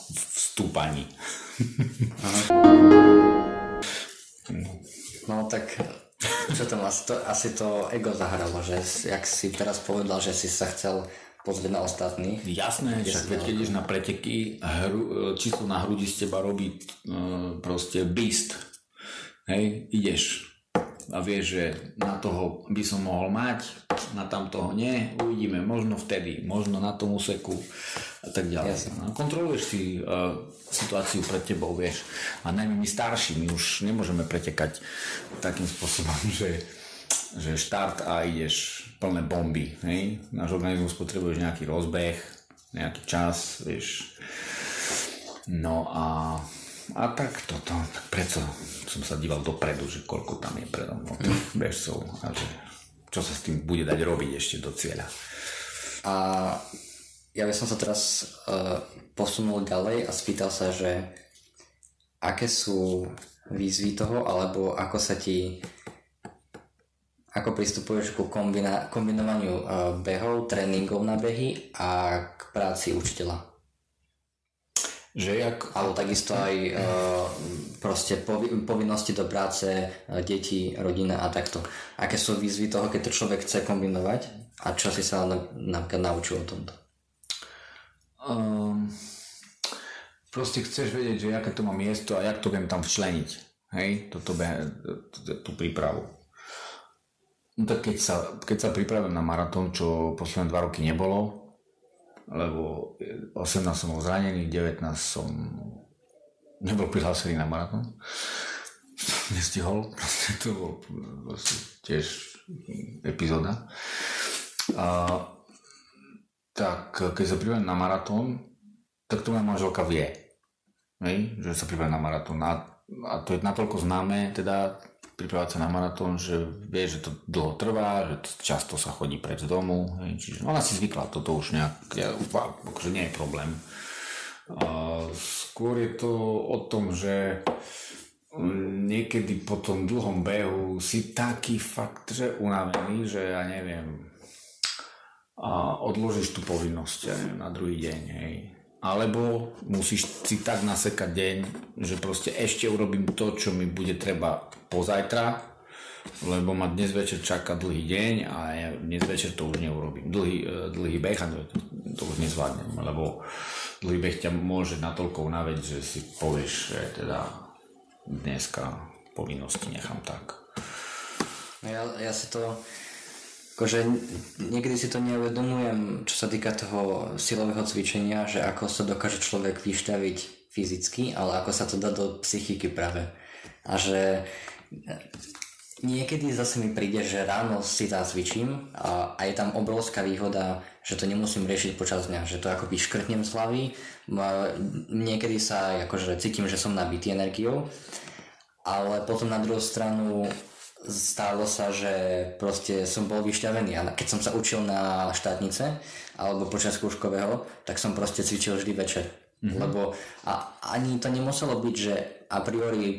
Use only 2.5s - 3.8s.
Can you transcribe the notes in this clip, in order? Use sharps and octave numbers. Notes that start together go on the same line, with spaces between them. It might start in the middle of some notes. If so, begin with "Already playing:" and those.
Already playing: F4
D#4
G#4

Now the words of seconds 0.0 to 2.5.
v stúpaní.